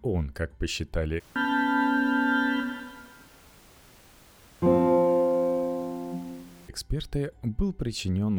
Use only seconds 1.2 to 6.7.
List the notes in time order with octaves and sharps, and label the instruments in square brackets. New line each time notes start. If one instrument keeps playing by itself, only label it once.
[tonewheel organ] B3 C#4 A5 B5 F6 G6
[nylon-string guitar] F3 C4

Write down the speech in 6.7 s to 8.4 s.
эксперты, был причинен